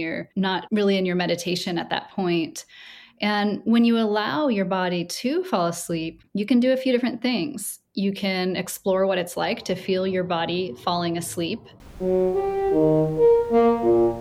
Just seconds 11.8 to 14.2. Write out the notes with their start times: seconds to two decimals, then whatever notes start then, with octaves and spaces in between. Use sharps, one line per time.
12.00 F#3
12.35 G4
12.72 D#3
13.18 A#4
13.51 A#3
13.82 A#2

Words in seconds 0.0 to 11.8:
you're not really in your meditation at that point. And when you allow your body to fall asleep, you can do a few different things. You can explore what it's like to feel your body falling asleep